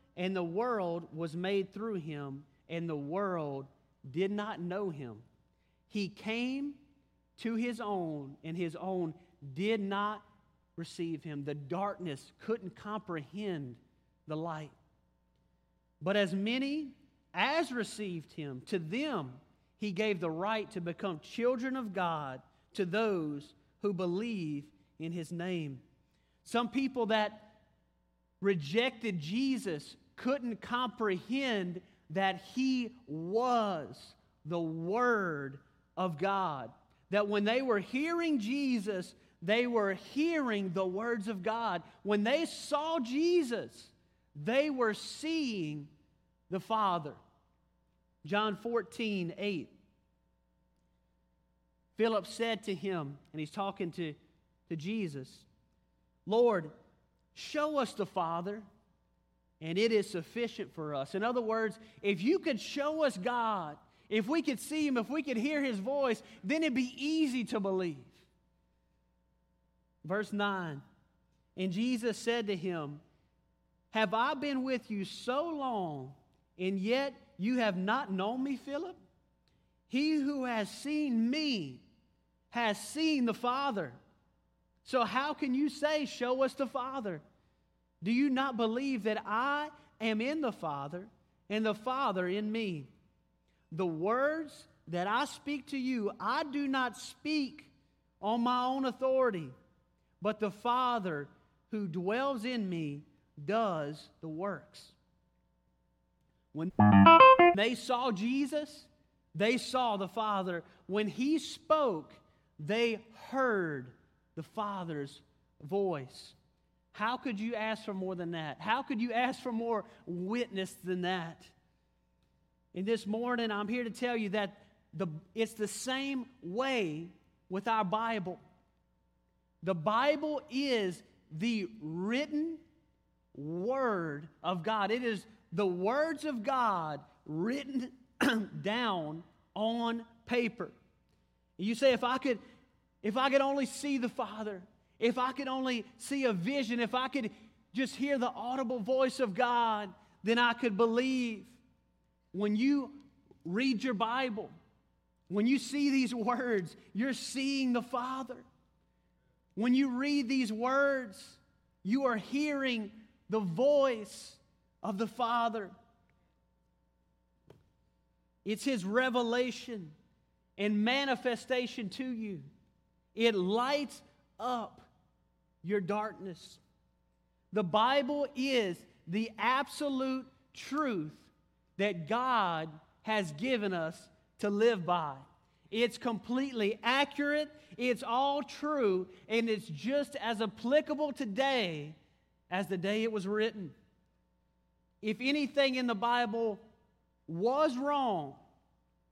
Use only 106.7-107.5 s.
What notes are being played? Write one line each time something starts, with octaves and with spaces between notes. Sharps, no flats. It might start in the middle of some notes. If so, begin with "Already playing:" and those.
G#2
G2
E4
C5
F4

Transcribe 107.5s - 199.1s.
they saw Jesus, they saw the Father. When he spoke, they heard the Father's voice. How could you ask for more than that? How could you ask for more witness than that? And this morning, I'm here to tell you that the, it's the same way with our Bible. The Bible is the written Word of God, it is the words of God written down on paper. You say, if I could, if I could only see the Father, if I could only see a vision, if I could just hear the audible voice of God, then I could believe. When you read your Bible, when you see these words, you're seeing the Father. When you read these words, you are hearing the voice of the Father. It's His revelation and manifestation to you. It lights up your darkness. The Bible is the absolute truth that God has given us to live by. It's completely accurate, it's all true, and it's just as applicable today as the day it was written. If anything in the Bible was wrong,